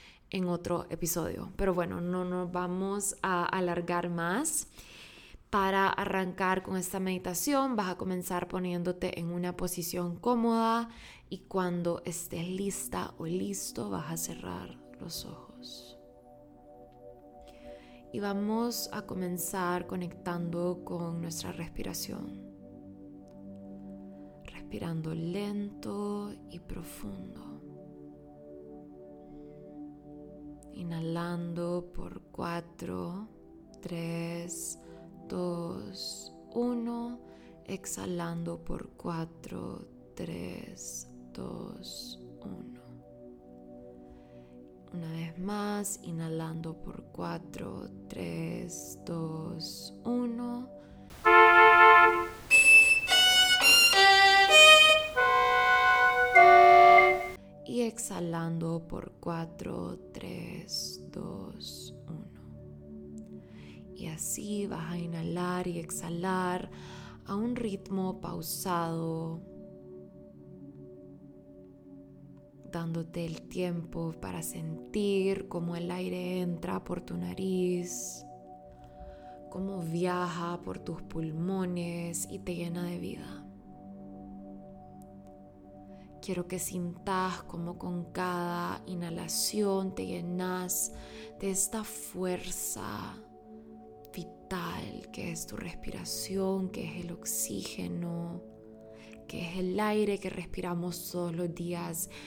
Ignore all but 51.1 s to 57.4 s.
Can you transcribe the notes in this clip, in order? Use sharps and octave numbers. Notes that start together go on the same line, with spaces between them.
F4 A4
E7
F#5
F6
G4
D#5
B4 F#5 C6
F#4 D5 F5